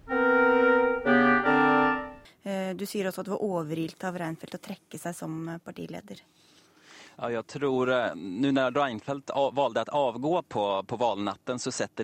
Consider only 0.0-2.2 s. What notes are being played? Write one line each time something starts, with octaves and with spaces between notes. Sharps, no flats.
B3 C4 A#4
C#3 B3 D4 G4
D3 C4 A#4 D5 A5